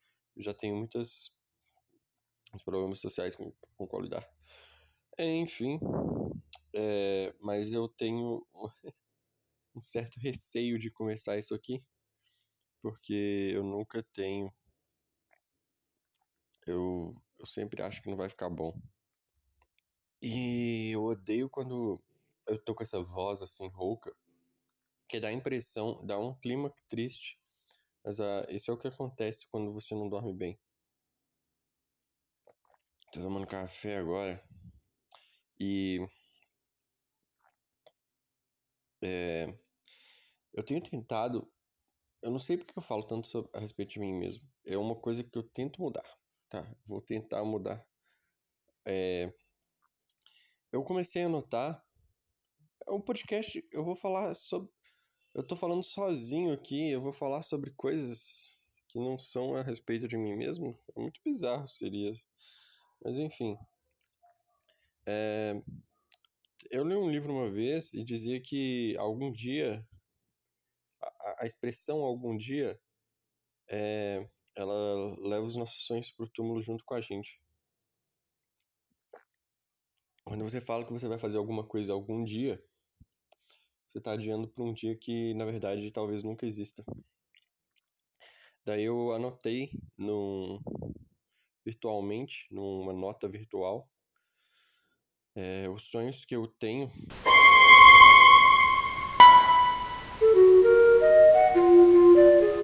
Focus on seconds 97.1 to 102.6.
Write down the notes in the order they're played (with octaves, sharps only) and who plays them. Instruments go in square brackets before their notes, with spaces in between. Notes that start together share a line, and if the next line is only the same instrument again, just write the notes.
[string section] C6 C#6
[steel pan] B5
[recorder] A4
F#4
A#4
D#5
F#5
F4
F4
D5
G#4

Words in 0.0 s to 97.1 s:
eu já tenho muitos problemas sociais com, com qual lidar. Enfim, é, mas eu tenho um certo receio de começar isso aqui, porque eu nunca tenho eu, eu sempre acho que não vai ficar bom. E eu odeio quando eu tô com essa voz assim rouca, que dá a impressão, dá um clima triste. Mas uh, isso é o que acontece quando você não dorme bem. Tô tomando café agora. E. É, eu tenho tentado. Eu não sei porque eu falo tanto a respeito de mim mesmo. É uma coisa que eu tento mudar. Tá, vou tentar mudar. É, eu comecei a notar. O é podcast, eu vou falar sobre. Eu tô falando sozinho aqui, eu vou falar sobre coisas que não são a respeito de mim mesmo. É muito bizarro, seria. Mas enfim. É, eu li um livro uma vez e dizia que algum dia. A, a expressão algum dia é ela leva os nossos sonhos pro túmulo junto com a gente. Quando você fala que você vai fazer alguma coisa algum dia, você está adiando para um dia que, na verdade, talvez nunca exista. Daí eu anotei num, virtualmente, numa nota virtual, é, os sonhos que eu tenho